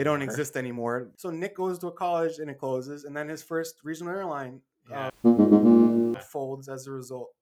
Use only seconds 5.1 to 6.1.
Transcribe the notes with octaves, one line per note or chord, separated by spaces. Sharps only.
A#2
G#2
G#2
A#2